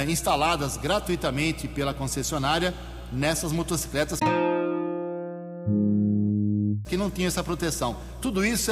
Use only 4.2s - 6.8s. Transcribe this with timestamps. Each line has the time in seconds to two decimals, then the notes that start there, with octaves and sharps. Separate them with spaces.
4.21 F3 D#4
5.66 G#2